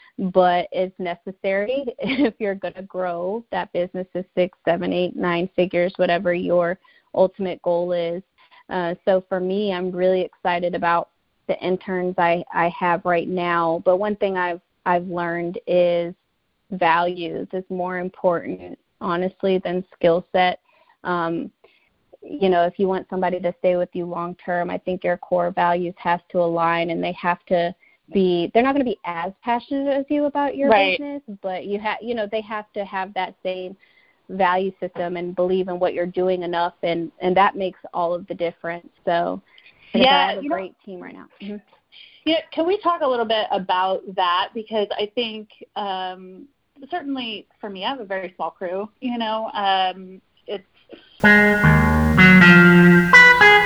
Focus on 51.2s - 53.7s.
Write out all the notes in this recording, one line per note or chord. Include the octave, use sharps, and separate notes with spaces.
G#3
D#2
F#3
F3
B4
G#4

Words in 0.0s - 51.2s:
But it's necessary if you're going to grow that business is six seven eight nine figures whatever your ultimate goal is uh, so for me, I'm really excited about the interns I, I have right now. But one thing I've I've learned is values is more important, honestly, than skill set. Um, you know, if you want somebody to stay with you long term, I think your core values have to align, and they have to be. They're not going to be as passionate as you about your right. business, but you have, you know, they have to have that same value system and believe in what you're doing enough and and that makes all of the difference so yeah I have a great know, team right now mm-hmm. yeah can we talk a little bit about that because i think um certainly for me i have a very small crew you know um it's